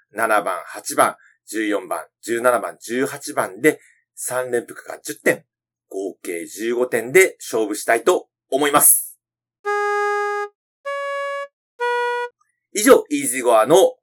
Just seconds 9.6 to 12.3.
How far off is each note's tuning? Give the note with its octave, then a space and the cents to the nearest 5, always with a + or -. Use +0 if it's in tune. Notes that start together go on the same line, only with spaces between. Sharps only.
G#4 -15
C#5 +25
B4 -35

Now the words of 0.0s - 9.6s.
7番、8番、14番、17番、18番で 3連複が10点、合計15点で勝負したいと思います。